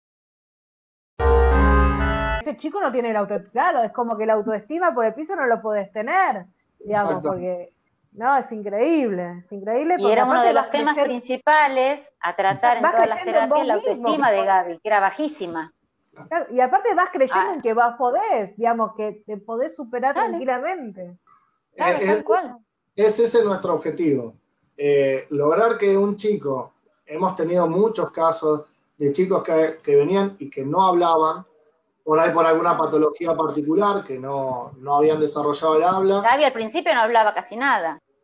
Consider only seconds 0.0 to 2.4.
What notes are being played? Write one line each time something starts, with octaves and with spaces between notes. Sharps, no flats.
C2 C#3 G#3 G4 A#4 F#5 A5
C#3 G3 G#4 C5
A1 E5 A5 F#6